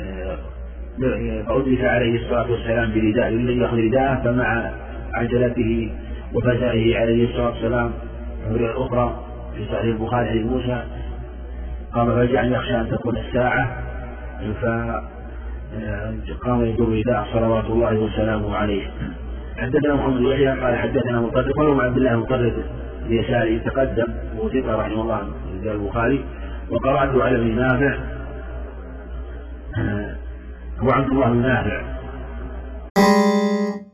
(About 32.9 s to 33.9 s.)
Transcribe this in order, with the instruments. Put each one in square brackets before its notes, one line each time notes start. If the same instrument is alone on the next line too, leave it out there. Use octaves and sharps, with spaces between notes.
[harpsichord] G3 G#3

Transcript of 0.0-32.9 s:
فأدرك عليه الصلاة والسلام برداء لم يأخذ رداءه فمع عجلته وفزعه عليه الصلاة والسلام الرواية أخرى في صحيح البخاري عن موسى. قام فزعا يخشى أن تكون الساعة. فقام يدور رداء صلوات الله وسلامه عليه. حدثنا محمد يحيى قال حدثنا مطرف ولو عبد الله مطرف اليساري تقدم وثقة رحمه الله. في البخاري وقرأته على ابن نافع. هو عبد الله بن نافع.